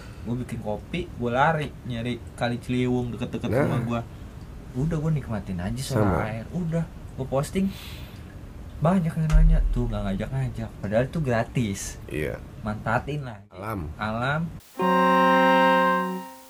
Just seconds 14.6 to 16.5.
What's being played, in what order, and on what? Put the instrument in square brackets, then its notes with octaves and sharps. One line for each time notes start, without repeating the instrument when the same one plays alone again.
[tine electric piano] F#3 F#4 [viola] C4 A#5 [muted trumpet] C5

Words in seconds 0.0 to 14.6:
Gue bikin kopi gue lari nyari kali ciliwung deket-deket Nah. rumah gue udah gue nikmatin aja Sama. suara air udah. Gue posting. Banyak yang nanya tuh nggak ngajak-ngajak. Padahal itu gratis. Iya manfaatin lah. Alam. Alam